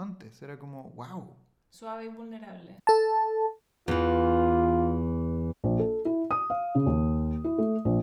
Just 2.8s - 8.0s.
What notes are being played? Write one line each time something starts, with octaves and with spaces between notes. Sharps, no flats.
A4 A5
E2 E3 F4
A#1
A4
E4
D#6
F5
C#3
D#2
E4
A3
A#1